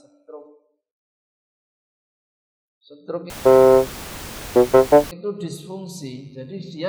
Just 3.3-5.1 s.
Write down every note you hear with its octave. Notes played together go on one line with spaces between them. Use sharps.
C3
B2
C3
D3